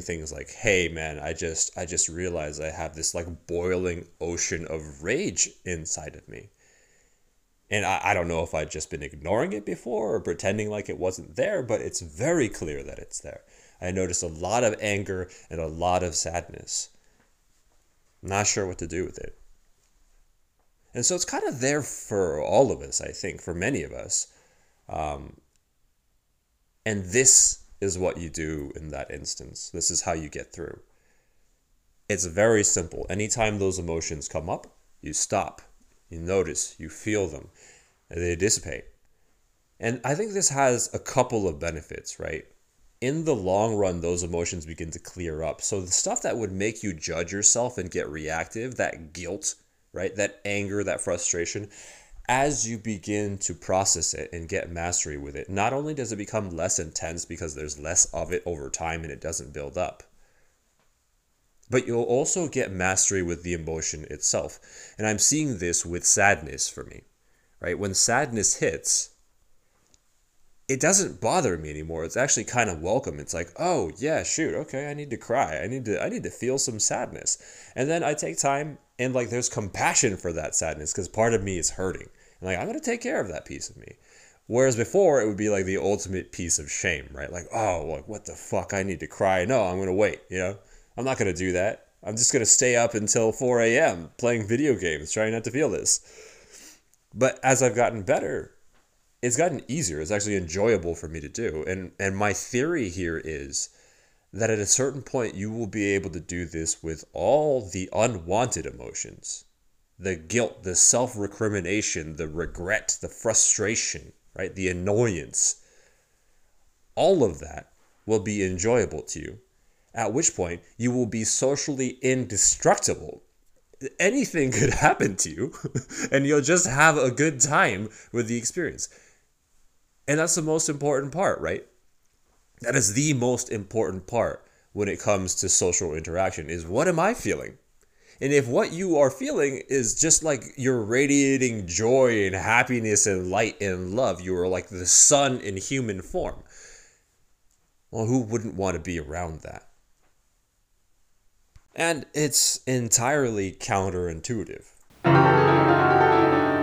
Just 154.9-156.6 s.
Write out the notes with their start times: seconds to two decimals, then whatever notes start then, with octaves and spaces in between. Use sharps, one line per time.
155.04 F#2 C#3 E3 F4
155.15 G4
155.26 A4
155.37 G#4
155.47 E4
155.58 D#4
155.68 F4
155.79 F#4
155.90 G4
156.01 A4
156.12 E4
156.22 D#4
156.32 D4